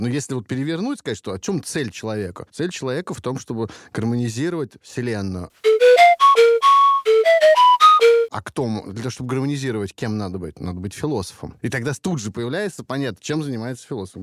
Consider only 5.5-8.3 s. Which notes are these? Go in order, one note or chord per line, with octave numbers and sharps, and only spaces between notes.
A4
B4
F5
C#6
A#4
C#6
A4
E5
D#5
B5
D#6
A#4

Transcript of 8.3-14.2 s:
А кто? Для того, чтобы гармонизировать, кем надо быть? Надо быть философом. И тогда тут же появляется понятно, чем занимается философ.